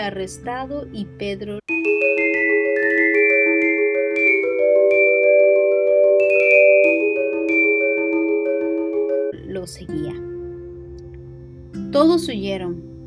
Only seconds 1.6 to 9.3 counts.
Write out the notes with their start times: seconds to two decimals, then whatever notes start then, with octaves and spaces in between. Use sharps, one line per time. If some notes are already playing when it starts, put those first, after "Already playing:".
1.69 E4 D#7
1.85 G#4 E7
2.01 C#5 D#7
2.17 E4 C7
2.34 E4 B6
2.49 G#4
2.65 C#5
2.76 A6
2.82 E4 A#6
2.90 B6
2.98 E4 C7
3.14 G#4 D7
3.30 C#5 D7
3.46 E4
3.62 E4 C7
3.78 G#4
3.95 C#5
4.11 E4
4.16 D7
4.26 G4 C#7
4.43 B4
4.59 D5
4.75 G4
4.91 G4 D7
5.07 B4
5.23 D5
5.40 G4
5.56 G4
5.72 B4
5.87 D5
6.04 G4
6.20 G4 E7
6.30 D#7
6.35 B4 D7
6.51 D5 D#7
6.68 G4
6.84 E4 D#7
7.00 G#4
7.16 C#5
7.33 E4
7.49 E4 D7
7.64 G#4
7.81 C#5
7.97 E4
8.13 E4
8.28 G#4
8.46 C#5
8.61 E4
8.78 E4
8.93 G#4
9.09 C#5